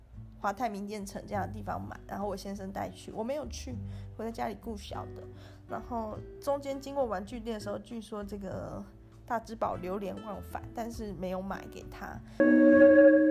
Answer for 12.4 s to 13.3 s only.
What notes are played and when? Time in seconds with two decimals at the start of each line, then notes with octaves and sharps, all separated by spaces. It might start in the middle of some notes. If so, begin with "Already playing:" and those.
Already playing: B3 D#4 C#5
12.73 D#4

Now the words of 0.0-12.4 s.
华泰名店城这样的地方买。然后我先生带去，我没有去，我在家里顾小的。然后中间经过玩具店的时候，据说这个。大之宝流连忘返，但是没有买给他。